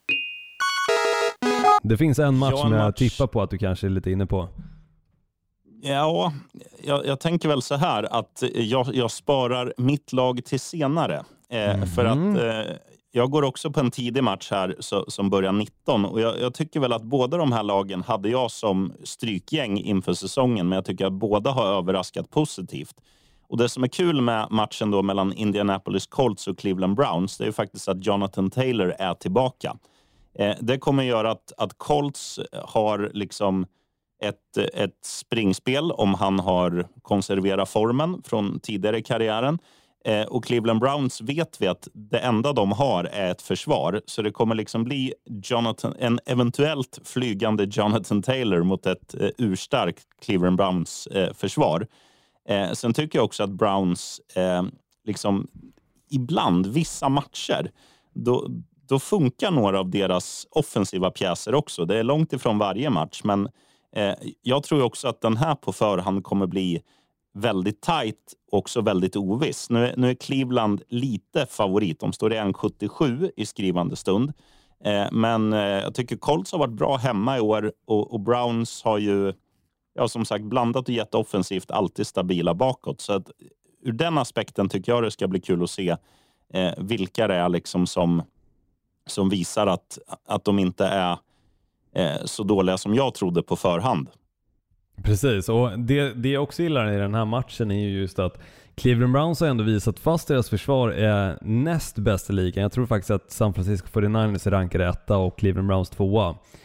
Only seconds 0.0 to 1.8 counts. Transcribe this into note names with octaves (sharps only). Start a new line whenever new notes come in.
D#7 F7
C#6 F#6
G#4 A#4 E5
B3 G#4
G#4 F#5 G#5 D#6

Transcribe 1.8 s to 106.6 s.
Det finns en match Ja, som en jag match. tippar på att du kanske är lite inne på. Ja, jag, jag tänker väl så här att jag, jag sparar mitt lag till senare. Eh, För att eh, jag går också på en tidig match här så, som börjar 19 och jag, jag tycker väl att båda de här lagen hade jag som strykgäng inför säsongen, men jag tycker att båda har överraskat positivt. Och Det som är kul med matchen då mellan Indianapolis Colts och Cleveland Browns, det är ju faktiskt att Jonathan Taylor är tillbaka. Eh, det kommer göra att, att Colts har liksom ett, ett springspel om han har konserverat formen från tidigare i karriären. Eh, och Cleveland Browns vet vi att det enda de har är ett försvar. Så det kommer liksom bli Jonathan, en eventuellt flygande Jonathan Taylor mot ett eh, urstarkt Cleveland Browns eh, försvar. Eh, sen tycker jag också att Browns, eh, liksom ibland, vissa matcher, då, då funkar några av deras offensiva pjäser också. Det är långt ifrån varje match, men eh, jag tror också att den här på förhand kommer bli väldigt tajt och också väldigt oviss. Nu, är- nu är Cleveland lite favorit. De står i 1,77 i skrivande stund. Eh, men eh, jag tycker Colts har varit bra hemma i år och, och Browns har ju ja, som sagt blandat och jätteoffensivt, alltid stabila bakåt. Så att, ur den aspekten tycker jag det ska bli kul att se eh, vilka det är liksom som, som visar att, att de inte är eh, så dåliga som jag trodde på förhand. Precis, och det, det jag också gillar i den här matchen är ju just att Cleveland Browns har ändå visat, fast deras försvar är näst bäst i ligan, jag tror faktiskt att San Francisco 49ers är rankade etta och Cleveland Browns tvåa.